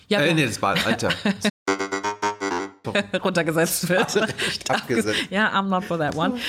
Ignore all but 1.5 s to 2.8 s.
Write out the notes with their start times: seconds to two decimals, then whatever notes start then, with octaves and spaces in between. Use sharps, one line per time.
1.67 G2
1.79 G2
1.92 G2
2.04 G#2
2.23 G#2
2.41 G2
2.51 F2
2.59 G2